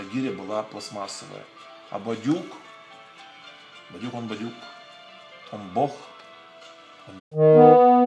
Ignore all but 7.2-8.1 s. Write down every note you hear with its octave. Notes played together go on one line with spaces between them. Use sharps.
D#3
B3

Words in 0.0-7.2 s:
гиря была пластмассовая. А Бадюк, Бадюк он Бадюк, он Бог, он